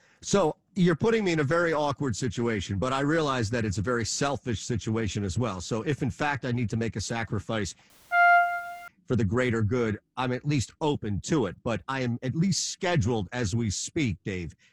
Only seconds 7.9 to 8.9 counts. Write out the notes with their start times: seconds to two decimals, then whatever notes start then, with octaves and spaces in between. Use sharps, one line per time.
8.12 F5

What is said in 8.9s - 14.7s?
for the greater good, I'm at least open to it. But I am at least scheduled as we speak, Dave,